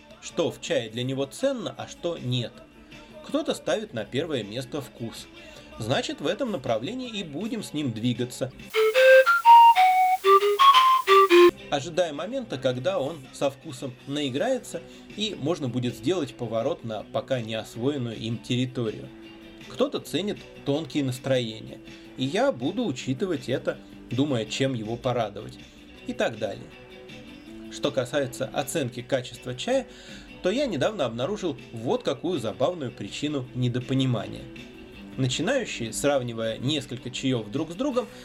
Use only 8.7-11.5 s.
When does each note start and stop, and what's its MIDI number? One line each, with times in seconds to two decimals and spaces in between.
8.75 8.89 69
8.94 9.20 72
9.26 9.38 89
9.44 9.70 82
9.75 10.14 78
10.24 10.36 67
10.40 10.54 68
10.58 10.71 85
10.73 10.97 84
11.07 11.24 67
11.29 11.47 65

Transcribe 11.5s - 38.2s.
ожидая момента, когда он со вкусом наиграется и можно будет сделать поворот на пока не освоенную им территорию. Кто-то ценит тонкие настроения, и я буду учитывать это, думая, чем его порадовать, и так далее. Что касается оценки качества чая, то я недавно обнаружил вот какую забавную причину недопонимания. Начинающие, сравнивая несколько чаев друг с другом,